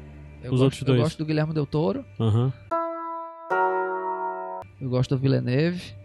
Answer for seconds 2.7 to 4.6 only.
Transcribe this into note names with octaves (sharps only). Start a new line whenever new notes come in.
E4
F#3 A#4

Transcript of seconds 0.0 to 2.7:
Eu Os gosto, outros dois. Eu gosto do Guilherme Del Toro, Aham.